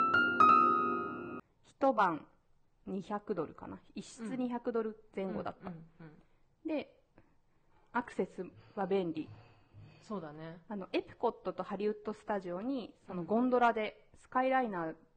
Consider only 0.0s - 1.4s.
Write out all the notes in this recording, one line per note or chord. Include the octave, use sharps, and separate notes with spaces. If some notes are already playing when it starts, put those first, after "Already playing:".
Already playing: E6
F6
D#6
E6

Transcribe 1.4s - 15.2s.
一晩 200ドルかな。一室うん200ドル前後だった。うんうんうんで、アクセスは便利。そうだね。あの、エプコットとハリウッドスタジオに、そのゴンドラで、スカイライナー